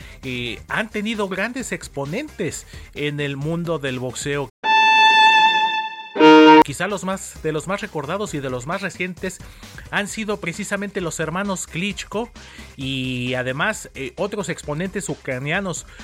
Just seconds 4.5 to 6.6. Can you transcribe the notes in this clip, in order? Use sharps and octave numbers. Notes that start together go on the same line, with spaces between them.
A5
D#4 A#4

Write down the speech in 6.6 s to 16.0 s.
Quizá los más de los más recordados y de los más recientes han sido precisamente los hermanos Klitschko y además eh, otros exponentes ucranianos